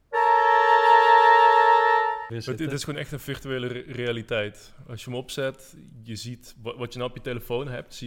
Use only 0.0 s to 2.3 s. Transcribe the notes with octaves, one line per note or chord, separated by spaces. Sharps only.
A4 A#4 C#5 A5 A#5